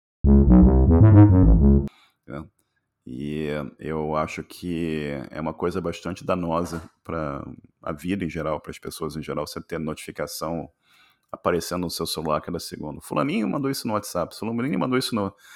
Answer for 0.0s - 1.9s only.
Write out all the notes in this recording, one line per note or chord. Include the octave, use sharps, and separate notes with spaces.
C#2
B1
C2
E2
A2
G#2
F#2
A1
C#2